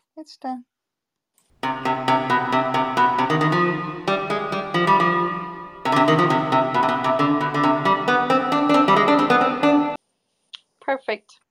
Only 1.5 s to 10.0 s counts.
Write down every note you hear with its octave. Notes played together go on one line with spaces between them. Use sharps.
C3
C3
C3
B2
C3
C3
B2
C3
D#3
D#3
F3
G3
G#3
G3
F3
G3
F3
C3
D3
C3
D#3
F3
C3
C3
B2
C3
B2
C3
D3
B2
D3
C3
G3
B3
C4
D4
D4
C4
G3
G#3
D4
C4
B3
C4
D4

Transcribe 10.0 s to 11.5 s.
Perfect.